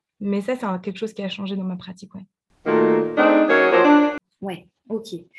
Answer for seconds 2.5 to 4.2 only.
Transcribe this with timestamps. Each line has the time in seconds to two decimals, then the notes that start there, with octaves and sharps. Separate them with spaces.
2.66 A#2 D#3 F#3 A3 A#3
3.17 A3 C4 D4 D#4 G#4
3.49 F#3 C#4 G#4 A#4 C#5
3.72 F3 F#3 A#3 F#4 C5
3.85 D4